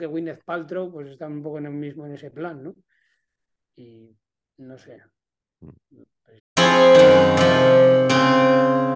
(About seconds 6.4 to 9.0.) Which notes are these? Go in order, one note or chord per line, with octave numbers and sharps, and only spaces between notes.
F3 C4 E4 G#4 C#5
F#2 D#3
C3 F3
C#3 C4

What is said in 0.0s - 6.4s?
que Gwyneth Paltrow pues está un poco en el mismo en ese plan, ¿no? Y no sé, Pues